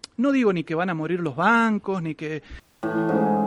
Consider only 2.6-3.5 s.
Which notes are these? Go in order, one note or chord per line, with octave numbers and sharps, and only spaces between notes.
A2 E3
G#2 G#3 C#4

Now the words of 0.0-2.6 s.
No digo ni que van a morir los bancos, ni que,